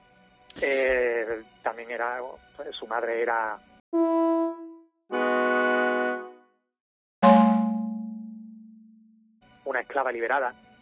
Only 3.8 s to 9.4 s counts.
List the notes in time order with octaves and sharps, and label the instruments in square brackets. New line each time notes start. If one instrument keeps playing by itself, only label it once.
[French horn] E4
[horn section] G#3 B3 D#4 F#4
[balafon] G3 A3 C#5 F5 G#5 C6